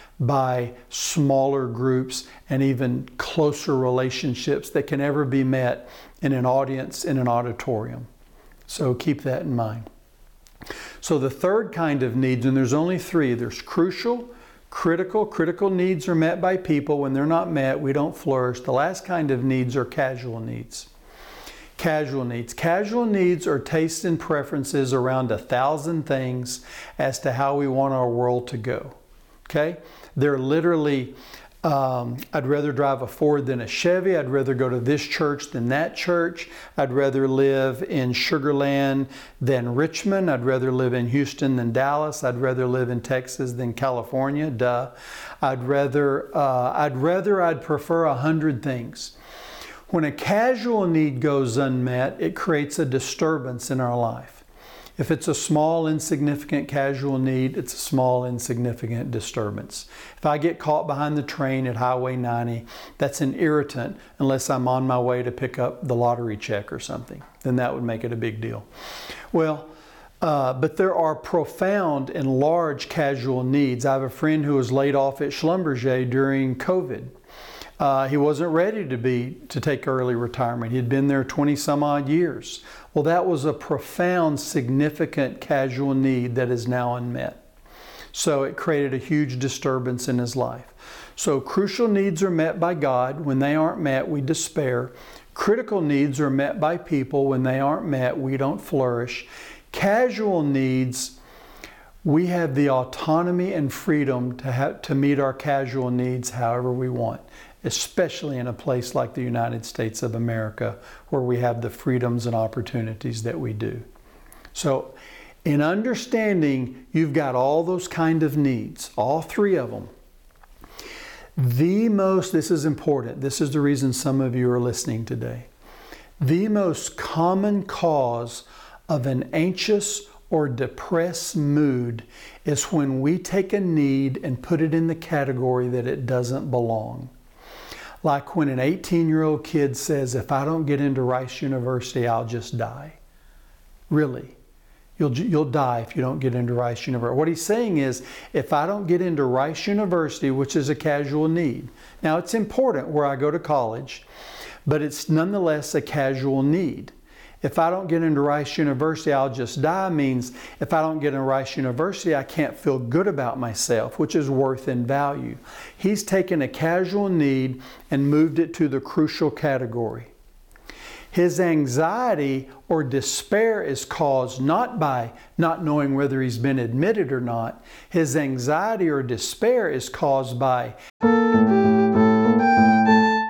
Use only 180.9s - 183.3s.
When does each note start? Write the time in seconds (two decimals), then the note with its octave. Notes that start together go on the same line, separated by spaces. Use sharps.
181.03 A#3 A4
181.34 A2
181.49 G4
181.64 A2
181.94 A2 A4
182.25 A#3
182.41 G5
182.57 A2
182.87 A3 A5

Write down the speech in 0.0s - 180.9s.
by smaller groups and even closer relationships that can ever be met in an audience in an auditorium. So keep that in mind. So the third kind of needs, and there's only three there's crucial, critical. Critical needs are met by people. When they're not met, we don't flourish. The last kind of needs are casual needs. Casual needs. Casual needs are tastes and preferences around a thousand things as to how we want our world to go. Okay? They're literally Um, I'd rather drive a Ford than a Chevy. I'd rather go to this church than that church. I'd rather live in Sugar Land than Richmond. I'd rather live in Houston than Dallas. I'd rather live in Texas than California. Duh. I'd rather. Uh, I'd rather. I'd prefer a hundred things. When a casual need goes unmet, it creates a disturbance in our life. If it's a small, insignificant casual need, it's a small, insignificant disturbance. If I get caught behind the train at Highway 90, that's an irritant unless I'm on my way to pick up the lottery check or something. Then that would make it a big deal. Well, uh, but there are profound and large casual needs. I have a friend who was laid off at Schlumberger during COVID. Uh, he wasn't ready to be to take early retirement. He'd been there 20 some odd years. Well, that was a profound, significant casual need that is now unmet. So it created a huge disturbance in his life. So crucial needs are met by God. When they aren't met, we despair. Critical needs are met by people. When they aren't met, we don't flourish. Casual needs, we have the autonomy and freedom to, have, to meet our casual needs however we want especially in a place like the United States of America, where we have the freedoms and opportunities that we do. So, in understanding you've got all those kind of needs, all three of them, the most, this is important, this is the reason some of you are listening today. The most common cause of an anxious or depressed mood is when we take a need and put it in the category that it doesn't belong. Like when an 18 year old kid says, If I don't get into Rice University, I'll just die. Really. You'll, you'll die if you don't get into Rice University. What he's saying is, if I don't get into Rice University, which is a casual need, now it's important where I go to college, but it's nonetheless a casual need if I don't get into Rice University, I'll just die means if I don't get into Rice University, I can't feel good about myself, which is worth and value. He's taken a casual need and moved it to the crucial category. His anxiety or despair is caused not by not knowing whether he's been admitted or not. His anxiety or despair is caused by